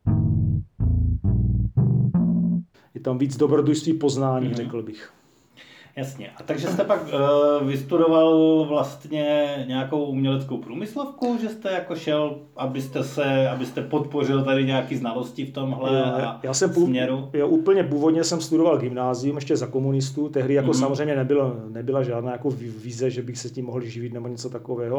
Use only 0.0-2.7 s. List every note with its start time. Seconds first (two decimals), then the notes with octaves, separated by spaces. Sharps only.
0.07 F#1 A2 D#3
0.80 A1 E2
1.24 A#1 G2
1.77 B2 D3 F3 G3
2.14 F3 G3 A3 A#3